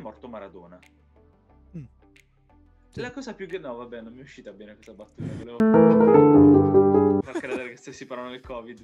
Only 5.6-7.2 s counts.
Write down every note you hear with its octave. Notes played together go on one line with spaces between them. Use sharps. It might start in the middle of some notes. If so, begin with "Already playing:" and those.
Already playing: A3
E3 A#4
B4
E3
A#4
G#4
D3 A4
G2 G#4
G2 G4
G3 G4
G2 G#4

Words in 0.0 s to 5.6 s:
morto Maradona. Mm. Sì. La cosa più che... No, vabbè, non mi è uscita bene questa battuta. Volevo